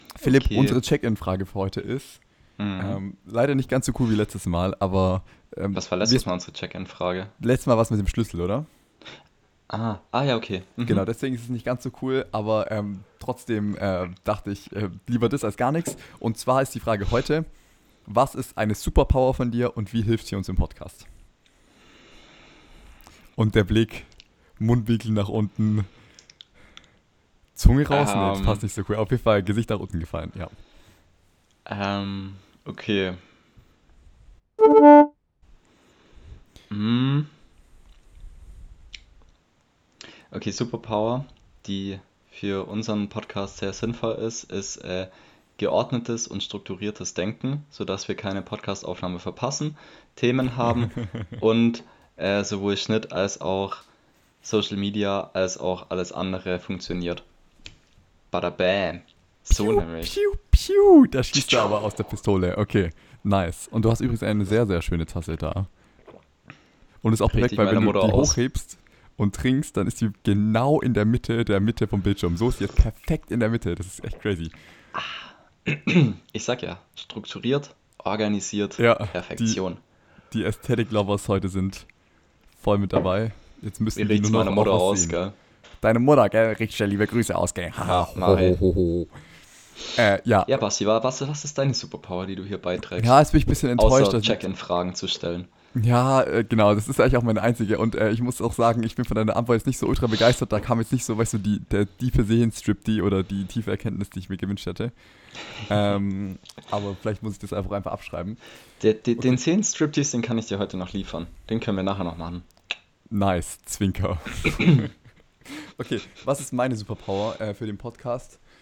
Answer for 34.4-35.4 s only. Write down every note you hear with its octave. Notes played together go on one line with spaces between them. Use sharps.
A4
D4
A4
D4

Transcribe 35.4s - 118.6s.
Hm. Okay, Superpower, die für unseren Podcast sehr sinnvoll ist, ist äh, geordnetes und strukturiertes Denken, sodass wir keine Podcastaufnahme verpassen, Themen haben und äh, sowohl Schnitt als auch Social Media als auch alles andere funktioniert. Bada bam. So piu, nämlich. Piu, piu, da schießt er aber aus der Pistole. Okay, nice. Und du hast übrigens eine sehr, sehr schöne Tasse da. Und ist auch perfekt, Richtig weil wenn du die aus. hochhebst und trinkst, dann ist die genau in der Mitte der Mitte vom Bildschirm. So ist die jetzt perfekt in der Mitte. Das ist echt crazy. Ich sag ja, strukturiert, organisiert, Ja, Perfektion. Die Aesthetic Lovers heute sind voll mit dabei. Jetzt müssen Wie die nur meiner Mutter aus, gell? Deine Mutter, gell? Richtig schön, liebe Grüße aus, gell? Haha, mach ich. ho, ho, ho. Äh, ja. Ja, Basti, wa- was, was ist deine Superpower, die du hier beiträgst? Ja, jetzt bin ich ein bisschen enttäuscht. Außer Check-in-Fragen zu stellen. Ja, äh, genau, das ist eigentlich auch meine einzige. Und äh, ich muss auch sagen, ich bin von deiner Antwort jetzt nicht so ultra begeistert. Da kam jetzt nicht so, weißt du, die, der tiefe Seelenstrip, die oder die tiefe Erkenntnis, die ich mir gewünscht hätte. Ähm, aber vielleicht muss ich das einfach einfach abschreiben. Der, der, Den 10 Striptease, den kann ich dir heute noch liefern. Den können wir nachher noch machen. Nice, Zwinker. okay, was ist meine Superpower äh, für den Podcast?